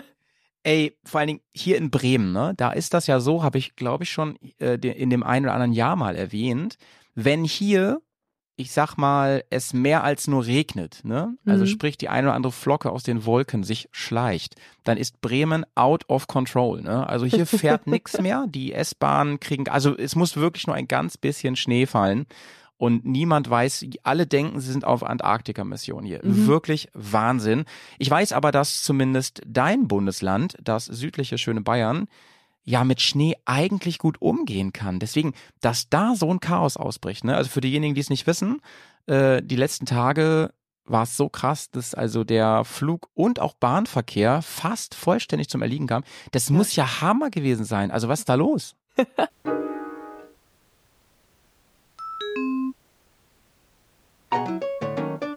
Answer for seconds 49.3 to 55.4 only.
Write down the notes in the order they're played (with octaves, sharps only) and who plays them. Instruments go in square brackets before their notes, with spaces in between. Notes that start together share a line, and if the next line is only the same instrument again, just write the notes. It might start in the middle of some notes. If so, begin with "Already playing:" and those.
[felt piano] D4 D#4 F#4 G#4 A#4 B4
[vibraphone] E6
G#4
C4
[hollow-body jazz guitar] B2 G#4 D#5 E5 F#5 A#5
F#3 E4
C#5
A2 D3 A3 C#5
D#3 F#3 A3 A#3 C#4 D#4
D4 D5